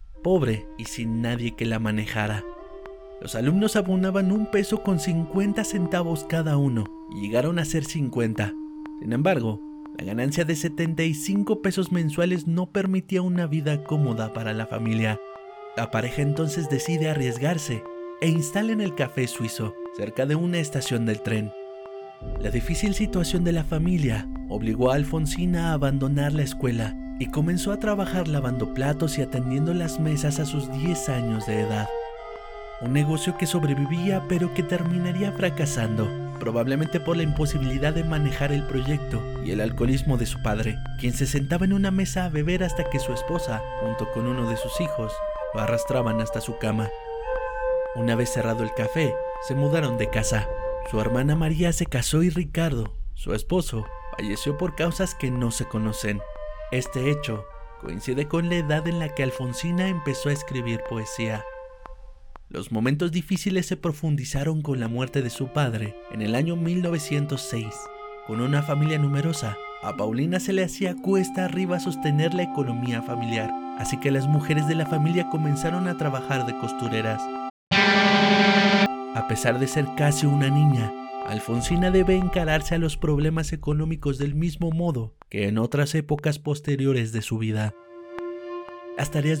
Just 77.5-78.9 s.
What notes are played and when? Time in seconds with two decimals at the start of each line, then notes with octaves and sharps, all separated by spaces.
77.72 G3 G#3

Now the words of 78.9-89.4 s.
A pesar de ser casi una niña, Alfonsina debe encararse a los problemas económicos del mismo modo que en otras épocas posteriores de su vida. Las tareas